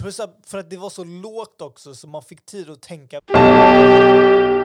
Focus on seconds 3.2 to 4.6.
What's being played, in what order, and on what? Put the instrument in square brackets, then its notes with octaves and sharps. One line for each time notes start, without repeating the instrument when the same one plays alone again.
[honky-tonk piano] B1 A5 [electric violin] G4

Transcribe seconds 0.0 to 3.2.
Plus att, för att det var så lågt också så man fick tid att tänka